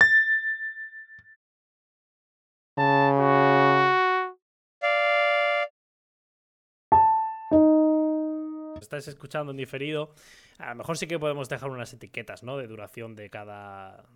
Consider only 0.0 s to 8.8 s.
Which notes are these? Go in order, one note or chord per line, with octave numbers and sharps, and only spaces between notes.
A6
C#3 A5
F#4
D5 F5
A5
D#4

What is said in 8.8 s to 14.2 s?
estáis escuchando en diferido, a lo mejor sí que podemos dejar unas etiquetas, ¿no? De duración de cada,